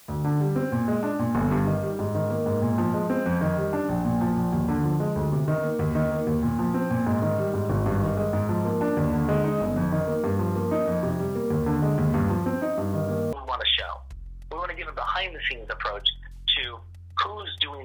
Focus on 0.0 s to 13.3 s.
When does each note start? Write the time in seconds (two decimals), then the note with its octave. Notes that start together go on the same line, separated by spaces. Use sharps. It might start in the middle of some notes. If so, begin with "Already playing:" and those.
0.08 D2
0.24 D3
0.40 G3
0.56 C4
0.72 A#2
0.88 G#3
1.03 D4
1.19 A#2
1.35 G1
1.51 G2
1.67 D#3
1.83 G3
1.99 G#2
2.15 D#3
2.30 A#3
2.46 G#2
2.62 A#2
2.78 F3
2.94 G#3
3.10 C4
3.26 F2
3.41 D#3
3.57 G3
3.73 D4
3.89 A#1
4.05 A#2
4.21 F3
4.37 A#1
4.53 D#2
4.68 D3
4.84 F3
5.00 G#3
5.16 D2
5.32 C3
5.48 D#3
5.63 A#3
5.79 D#2
5.95 D#3
6.11 A#3
6.27 D#2
6.43 A#2
6.59 F3
6.74 C4
6.90 A#2
7.07 G#2
7.22 D#3
7.38 G3
7.54 G#2
7.70 G#1
7.86 G2
8.01 D#3
8.17 G#3
8.33 G#2
8.49 F3
8.65 A#3
8.81 D4
8.97 D#2
9.13 D3
9.29 G#3
9.44 D#4
9.60 G1
9.76 F2
9.92 D#3
10.08 A#3
10.24 G2
10.39 F3
10.56 A#3
10.71 D#4
10.87 F2
11.03 C3
11.19 G3
11.35 A#3
11.50 D#2
11.66 D3
11.82 G#3
11.98 D#2
12.14 G2
12.30 F3
12.46 C4
12.62 D#4
12.78 G2
12.94 D#3
13.09 A#3